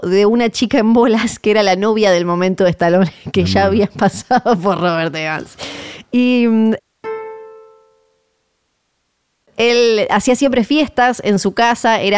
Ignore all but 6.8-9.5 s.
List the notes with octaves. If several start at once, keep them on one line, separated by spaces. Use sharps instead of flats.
A4 C5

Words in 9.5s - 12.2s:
él hacía siempre fiestas en su casa, era